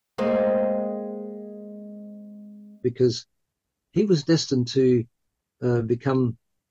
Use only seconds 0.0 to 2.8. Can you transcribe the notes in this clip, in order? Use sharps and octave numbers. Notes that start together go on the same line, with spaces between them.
G#3 A#3 C4